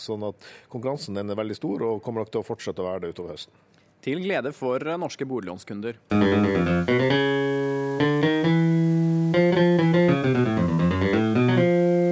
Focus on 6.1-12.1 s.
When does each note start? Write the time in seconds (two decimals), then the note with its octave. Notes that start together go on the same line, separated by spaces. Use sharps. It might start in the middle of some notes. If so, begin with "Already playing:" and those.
6.11 G#2
6.21 G2
6.32 G#2
6.44 G2
6.55 F2
6.66 F2
6.88 B2
6.99 C3
7.10 C#3
8.00 D3
8.23 D#3
8.44 E3
9.34 F3
9.52 F#3
9.57 F3
9.79 E3
9.94 F3
10.08 C#3
10.24 C3
10.35 B2
10.46 A2
10.57 F2
10.68 E2
10.79 F2
10.91 F#2
11.01 G2
11.13 A2
11.35 B2
11.48 F#3
11.57 F3